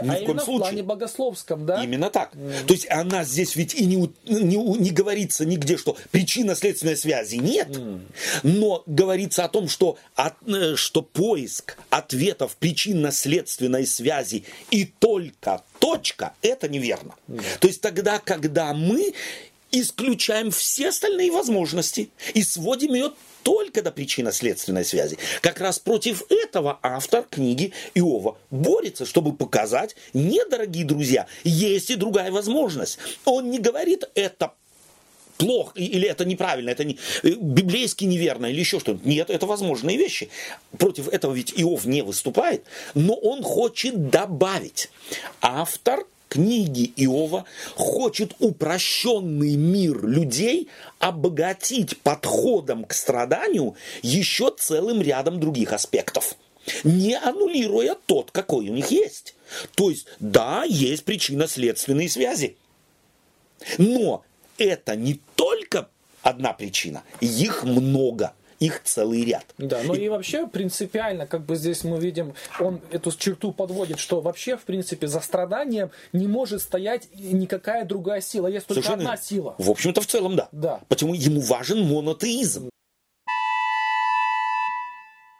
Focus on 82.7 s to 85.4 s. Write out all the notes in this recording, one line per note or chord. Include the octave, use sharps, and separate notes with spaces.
A5 B5